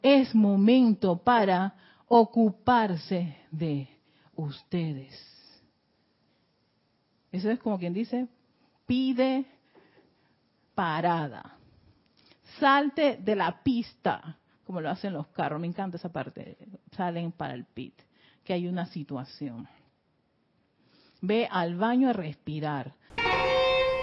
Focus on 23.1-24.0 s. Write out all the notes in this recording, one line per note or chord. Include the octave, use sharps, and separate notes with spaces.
A#4
F#4
C5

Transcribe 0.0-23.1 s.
es momento para ocuparse de ustedes. Eso es como quien dice, pide parada. Salte de la pista como lo hacen los carros. Me encanta esa parte. Salen para el pit, que hay una situación. Ve al baño a respirar.